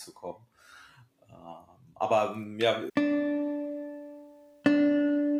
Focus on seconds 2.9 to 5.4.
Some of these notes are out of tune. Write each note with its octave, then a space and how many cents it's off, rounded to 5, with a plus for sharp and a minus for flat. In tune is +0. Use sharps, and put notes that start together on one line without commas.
D4 -10
D4 -15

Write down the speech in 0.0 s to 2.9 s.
zu kommen. Ähm, aber ja,